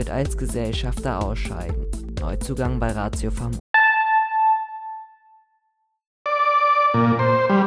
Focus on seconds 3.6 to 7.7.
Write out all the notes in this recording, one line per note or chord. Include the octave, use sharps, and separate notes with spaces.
A5
D5
A#2
C5
G3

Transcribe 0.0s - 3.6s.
wird als Gesellschafter ausscheiden. Neuzugang bei Ratio Farm